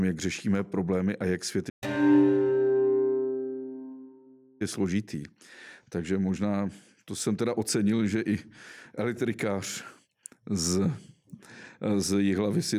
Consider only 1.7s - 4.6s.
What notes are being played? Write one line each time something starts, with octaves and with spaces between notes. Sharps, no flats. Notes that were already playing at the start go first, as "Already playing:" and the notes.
C3 D4